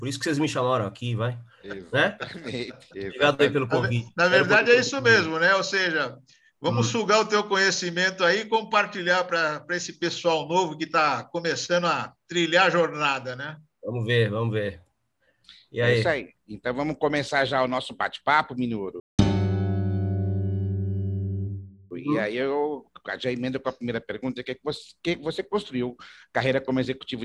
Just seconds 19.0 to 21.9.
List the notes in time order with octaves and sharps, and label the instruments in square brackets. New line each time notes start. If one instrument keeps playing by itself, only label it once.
[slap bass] G2 F#3